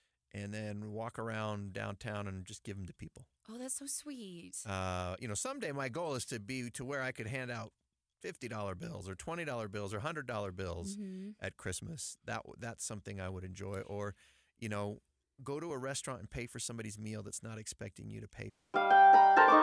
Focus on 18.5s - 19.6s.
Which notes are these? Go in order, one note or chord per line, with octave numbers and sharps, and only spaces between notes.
G3 F5
G5
A#5 B5
A4 A#4 C5 A5
D#4 C#6 D6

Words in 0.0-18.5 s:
and then walk around downtown and just give them to people. Oh, that's so sweet. Uh, you know, someday my goal is to be to where I could hand out $50 bills or $20 bills or $100 bills Mhm. at Christmas. That That's something I would enjoy. Or, you know, go to a restaurant and pay for somebody's meal that's not expecting you to pay